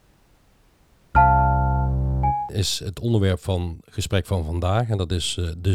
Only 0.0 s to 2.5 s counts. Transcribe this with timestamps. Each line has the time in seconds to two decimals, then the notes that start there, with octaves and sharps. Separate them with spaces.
1.15 C2 F5 A5 F6
2.23 G#5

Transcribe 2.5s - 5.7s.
is het onderwerp van gesprek van vandaag. En dat is eh, de